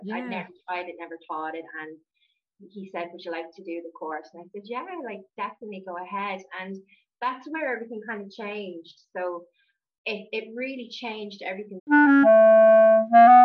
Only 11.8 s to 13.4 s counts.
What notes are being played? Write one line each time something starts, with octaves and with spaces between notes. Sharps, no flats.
D4
C#4
A3
A#3
B3